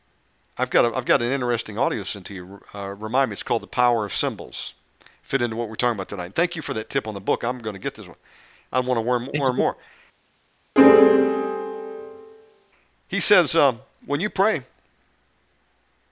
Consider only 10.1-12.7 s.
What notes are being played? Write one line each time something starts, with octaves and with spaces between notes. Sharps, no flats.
G3 A3 C4 G#4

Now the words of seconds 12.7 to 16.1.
He says um, when you pray,